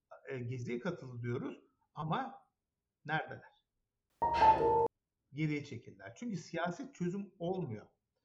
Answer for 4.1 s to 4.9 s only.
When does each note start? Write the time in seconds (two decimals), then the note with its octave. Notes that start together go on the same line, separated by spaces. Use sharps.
4.22 A#5
4.41 A5
4.60 A#4